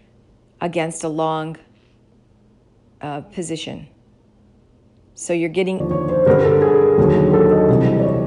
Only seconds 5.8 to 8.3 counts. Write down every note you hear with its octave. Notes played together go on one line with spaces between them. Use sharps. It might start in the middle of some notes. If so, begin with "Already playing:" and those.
Already playing: D#2 D3 F3 C#5 D5
C#5
C5
G2 D3 G3 A#4
A4
G#4
D#2 D3 F#3
A4
D#5
C2 C3 E3 G3 D#5
D5
C#5